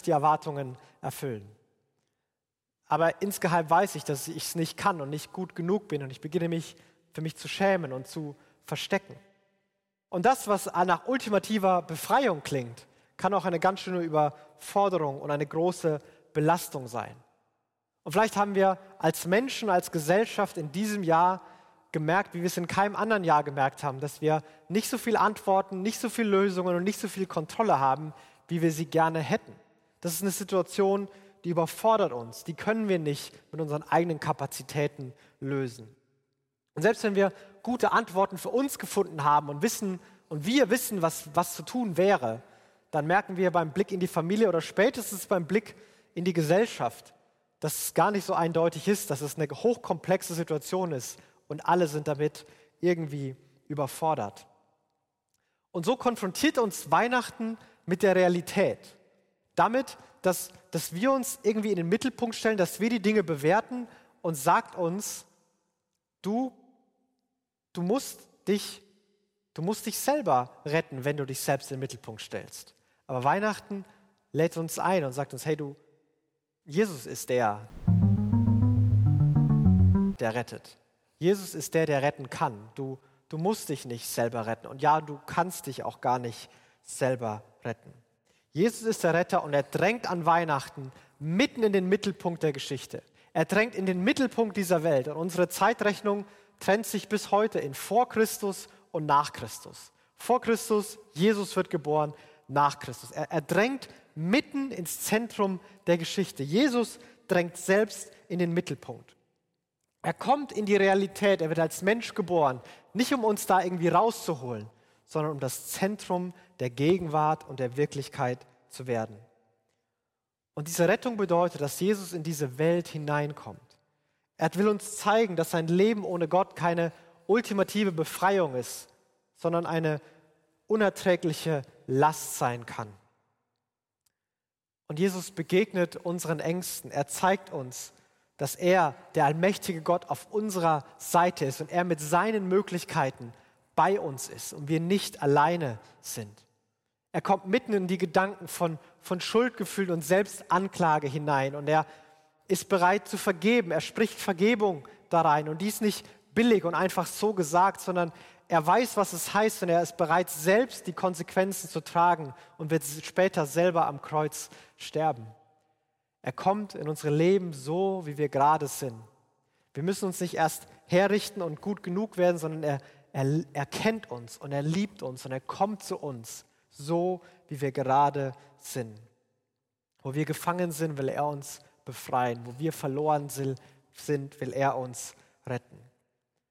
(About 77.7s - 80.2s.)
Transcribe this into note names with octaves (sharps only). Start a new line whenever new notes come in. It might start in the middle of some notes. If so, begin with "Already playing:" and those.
G#2 F3
G#2 G3
G#2 G#3
G#2 A#3
G#2 A#3
G#2 B3
G#2
G#2
D3
D3
D3 A#3
D3 A3
F#2 F#3
F#2
G3